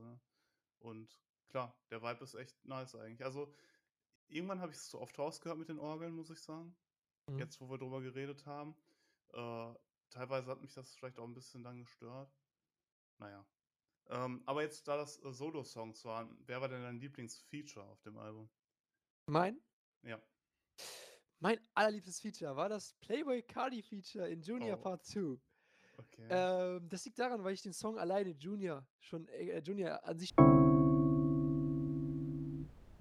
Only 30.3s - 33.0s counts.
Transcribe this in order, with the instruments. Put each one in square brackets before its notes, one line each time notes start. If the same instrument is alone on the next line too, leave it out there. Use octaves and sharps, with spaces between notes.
[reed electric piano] C2 D3 C4 C#4 E4 C#6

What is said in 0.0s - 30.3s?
ne? Und klar, der Vibe ist echt nice eigentlich. Also, irgendwann habe ich's zu oft rausgehört mit den Orgeln, muss ich sagen. Mhm. Jetzt, wo wir drüber geredet haben. Äh, teilweise hat mich das vielleicht auch 'n bisschen dann gestört. Na ja. Ähm, aber jetzt, da das, äh, Solosongs waren, wer war denn dein Lieblingsfeature auf dem Album? Mein? Ja. Mein allerliebstes Feature war das Playboi Carti Feature in „Junior Oh. Part 2“. Okay. Ähm, das liegt daran, weil ich den Song alleine „Junior“ schon äh, „Junior“ an sich